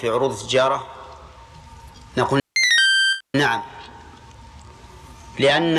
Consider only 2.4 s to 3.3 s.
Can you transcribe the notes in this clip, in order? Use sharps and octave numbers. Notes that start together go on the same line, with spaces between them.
C7
B6
A#6
G6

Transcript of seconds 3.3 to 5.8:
نعم. لأن